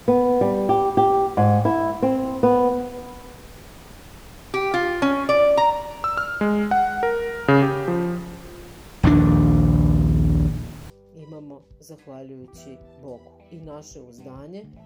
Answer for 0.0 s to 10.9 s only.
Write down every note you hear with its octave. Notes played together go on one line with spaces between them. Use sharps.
B3
G3
G4
G4
G#2
E4
C4
B3
G4
F4
C#4
D5
A#5
E6
F6
G#3
F#5
A#4
C#3
G4
F3
A#1 D#2 D#3 D4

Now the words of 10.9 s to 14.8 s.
imamo zahvaljujući Bogu. I naše uzdanje